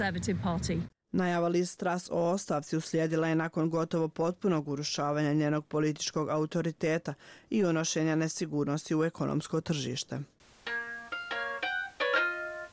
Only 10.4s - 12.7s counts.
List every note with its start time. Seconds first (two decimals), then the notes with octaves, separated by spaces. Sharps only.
10.67 A#3
11.12 F5
11.31 A#3 C#5 F5
11.63 F#5 G5
12.00 B4 C#5 D5
12.13 F4 C5 D#5 F6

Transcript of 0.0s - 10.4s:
Najava Liz Truss o ostavci uslijedila je nakon gotovo potpunog urušavanja njenog političkog autoriteta i unošenja nesigurnosti u ekonomsko tržište.